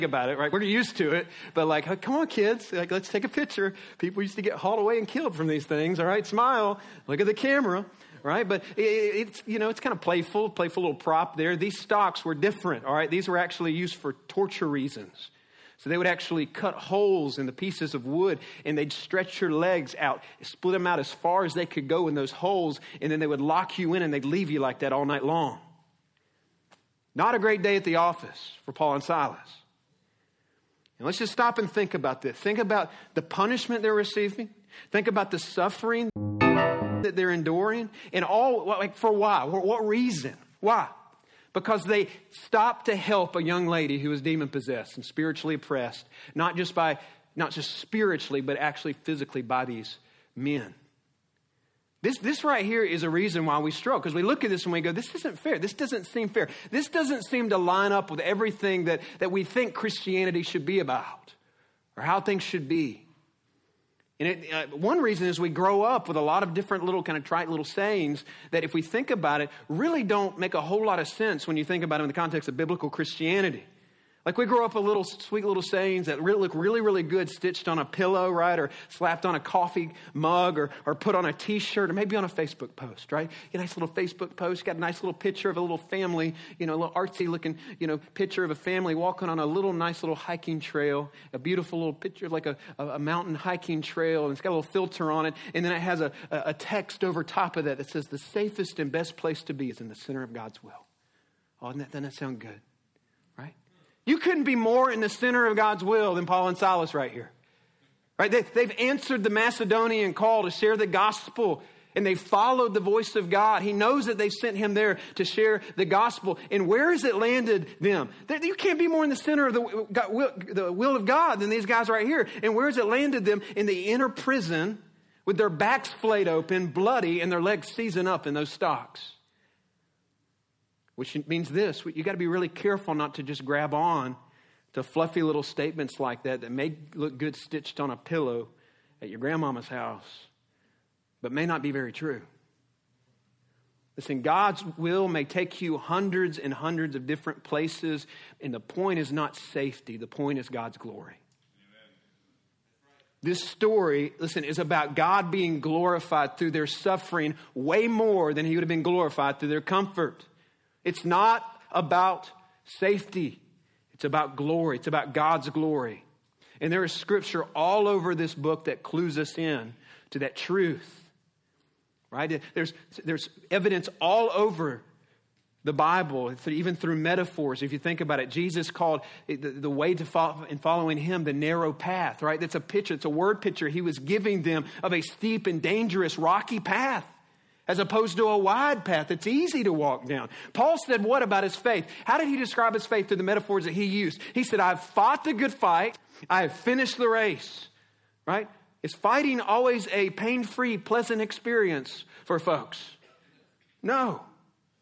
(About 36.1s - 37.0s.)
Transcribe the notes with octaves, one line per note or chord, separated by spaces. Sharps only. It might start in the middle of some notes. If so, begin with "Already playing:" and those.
G#2
C3 E3 A5 D#6 C#7
B4 D5 E5 A#5
G#2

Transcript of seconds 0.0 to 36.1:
about it, right? We're used to it, but like, oh, come on, kids, like, let's take a picture. People used to get hauled away and killed from these things, all right? Smile, look at the camera right? But it's, you know, it's kind of playful, playful little prop there. These stocks were different, all right? These were actually used for torture reasons. So they would actually cut holes in the pieces of wood and they'd stretch your legs out, split them out as far as they could go in those holes, and then they would lock you in and they'd leave you like that all night long. Not a great day at the office for Paul and Silas. And let's just stop and think about this. Think about the punishment they're receiving. Think about the suffering